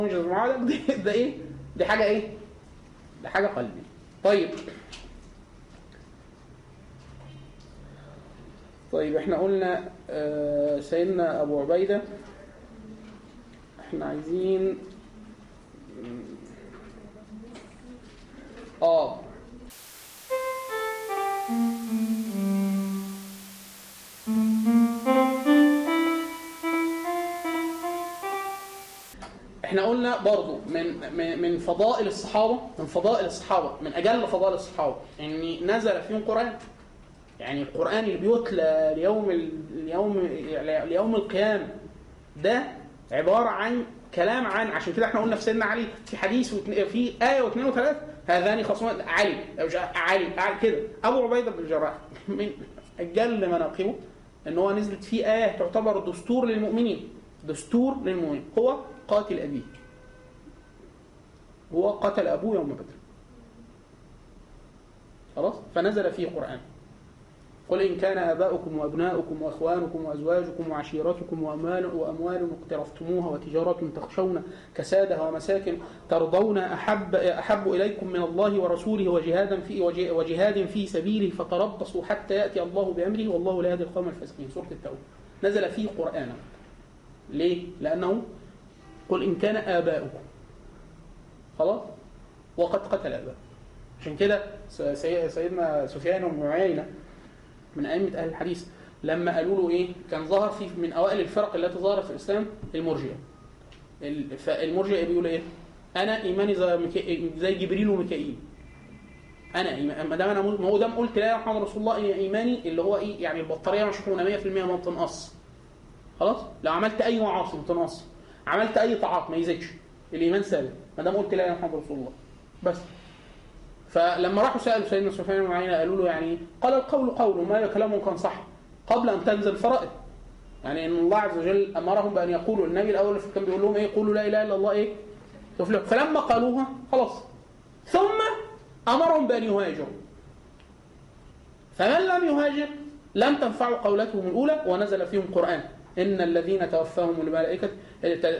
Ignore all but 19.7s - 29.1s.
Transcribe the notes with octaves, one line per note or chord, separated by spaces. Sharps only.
C5
A4
G4
A#3
A3
G3
A3
A#3
C4
D4
E4
E4
F4
E4
F4
G4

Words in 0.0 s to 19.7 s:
منجز معادك ده, إيه؟ دي حاجة إيه؟ ده حاجة قلبي. طيب. طيب إحنا قلنا آه، سيدنا أبو عبيدة. إحنا عايزين آه